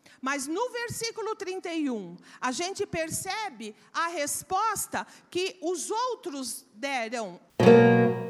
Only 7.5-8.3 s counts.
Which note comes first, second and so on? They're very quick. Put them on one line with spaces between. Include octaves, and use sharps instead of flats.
B2 F#3 A#3